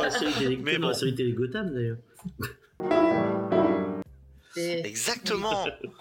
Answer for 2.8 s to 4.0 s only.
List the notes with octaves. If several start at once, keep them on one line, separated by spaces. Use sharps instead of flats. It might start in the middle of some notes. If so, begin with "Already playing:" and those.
Already playing: D#3 F#3 A#3
E4
A2 E3 G3
F#2 D3 G3 E4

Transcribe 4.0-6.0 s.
Exactement.